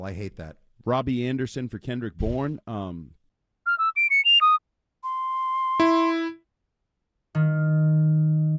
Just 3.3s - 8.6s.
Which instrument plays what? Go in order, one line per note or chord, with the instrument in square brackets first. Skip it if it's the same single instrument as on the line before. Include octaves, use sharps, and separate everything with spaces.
[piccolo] F6
E6
D7
C#7
F7
D#6
[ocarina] C6
[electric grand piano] E4
[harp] D#3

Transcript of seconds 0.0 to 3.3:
I hate that. Robbie Anderson for Kendrick Bourne. Um,